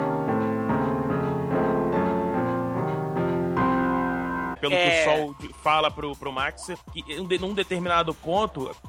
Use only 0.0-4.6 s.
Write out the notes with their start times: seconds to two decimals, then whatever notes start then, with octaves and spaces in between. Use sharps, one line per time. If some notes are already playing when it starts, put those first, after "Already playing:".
Already playing: C3 D#3 A#3 C#4 A5
0.28 A2 A3 C4
0.69 D#2 C#3 A3 C4 A#5
1.10 F2 C#3 A3
1.51 C#2 C#3 F3 A3 C4
1.92 F#2 F3 A3 C#4 A5
2.34 A#2 F3 C4
2.75 C3 D#3 F#3
3.15 F2 C3 F3
3.57 C2 C3 F3 C4 C6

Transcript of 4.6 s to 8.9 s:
Pelo que o É. Sol fala pro, pro Max, que num determinado ponto,